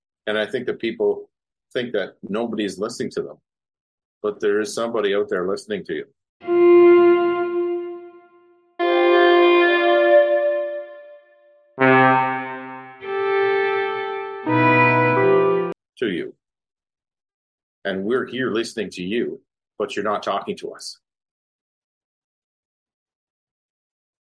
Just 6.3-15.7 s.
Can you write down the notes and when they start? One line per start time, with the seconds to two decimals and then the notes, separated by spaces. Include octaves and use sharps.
6.46 F4
8.80 F4 G4 C5
9.68 D5
11.78 C3
13.05 G4 A4
14.46 B2 D#4 E4 B4
15.16 F3 G4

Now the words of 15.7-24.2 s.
to you. And we're here listening to you, but you're not talking to us.